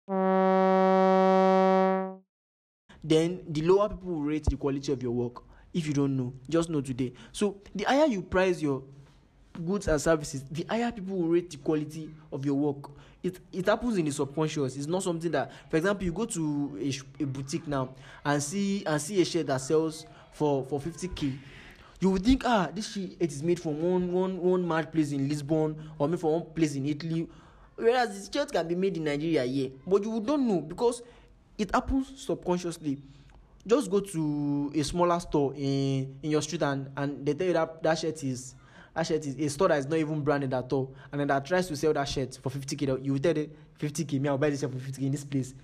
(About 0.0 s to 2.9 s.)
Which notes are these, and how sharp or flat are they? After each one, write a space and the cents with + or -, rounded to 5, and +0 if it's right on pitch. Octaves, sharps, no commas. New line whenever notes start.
F#3 +40